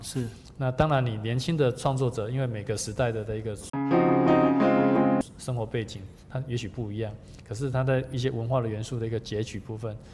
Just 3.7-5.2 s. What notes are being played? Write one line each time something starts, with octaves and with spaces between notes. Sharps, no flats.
C#3
F3 C4 D#4 F#4
C#3
F3 C4 D#4 F#4
C#3
G#3 C4 F4
C#3
G#3 C4 F4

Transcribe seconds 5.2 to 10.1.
生活背景，它也许不一样，可是它的一些文化的元素的一个截取部分，